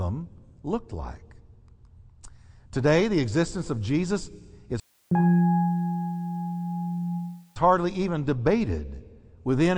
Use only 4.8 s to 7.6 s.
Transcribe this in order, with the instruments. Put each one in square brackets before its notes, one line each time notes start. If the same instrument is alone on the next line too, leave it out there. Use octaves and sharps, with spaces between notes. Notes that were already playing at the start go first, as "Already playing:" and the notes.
[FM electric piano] F3 G#5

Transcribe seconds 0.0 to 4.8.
them looked like. Today, the existence of Jesus is